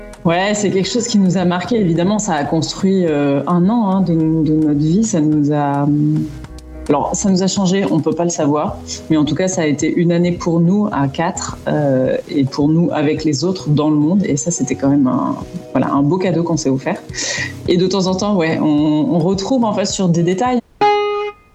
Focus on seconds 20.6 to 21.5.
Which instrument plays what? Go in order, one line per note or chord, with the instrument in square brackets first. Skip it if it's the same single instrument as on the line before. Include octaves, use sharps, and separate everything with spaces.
[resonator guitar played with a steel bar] G#4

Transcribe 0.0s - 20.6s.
Ouais, c'est quelque chose qui nous a marqué. Évidemment, ça a construit euh, un an hein, de, de notre vie. Ça nous a. Alors, ça nous a changé, on peut pas le savoir, mais en tout cas, ça a été une année pour nous à quatre euh, et pour nous avec les autres dans le monde. Et ça, c'était quand même un, voilà, un beau cadeau qu'on s'est offert. Et de temps en temps, ouais, on, retrouve en fait sur des détails.